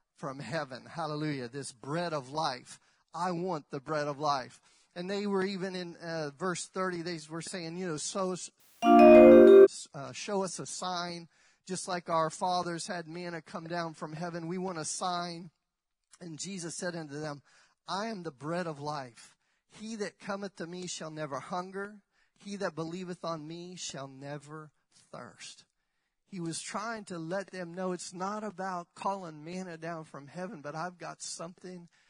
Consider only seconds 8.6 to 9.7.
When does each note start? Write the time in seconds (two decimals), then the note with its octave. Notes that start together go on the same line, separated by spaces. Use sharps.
8.82 A#3 D4 F4 F5
8.99 D#5
9.15 C5
9.32 G4
9.47 F4 G4